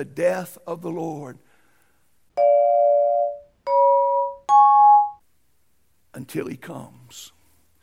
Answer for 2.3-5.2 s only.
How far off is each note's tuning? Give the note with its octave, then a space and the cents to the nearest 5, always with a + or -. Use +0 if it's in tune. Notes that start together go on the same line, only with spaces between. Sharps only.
D5 -25 F5 +0
C#5 +0 B5 -40
G#5 +0 C#6 -10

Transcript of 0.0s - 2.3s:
death of the Lord